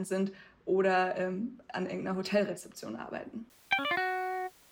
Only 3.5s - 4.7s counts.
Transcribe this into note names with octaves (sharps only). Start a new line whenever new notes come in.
G5
C#4
D5
F4
F#4